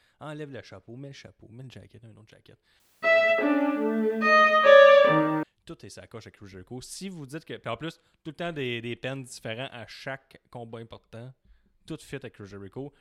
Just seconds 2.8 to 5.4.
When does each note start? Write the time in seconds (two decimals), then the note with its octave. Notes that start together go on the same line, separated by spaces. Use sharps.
3.04 E5
3.41 C#4 D4
3.79 A3
4.22 D#5
4.63 C#5 D5
5.08 D#3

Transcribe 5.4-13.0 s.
Tout est sa coche avec Chris Jericho. Si vous dites que. Puis en plus, tout le temps des, des pens différents à chaque combat important. Tout fit avec Chris Jericho.